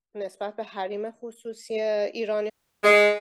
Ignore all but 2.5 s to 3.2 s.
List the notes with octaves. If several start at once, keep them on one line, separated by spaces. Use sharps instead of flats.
G#3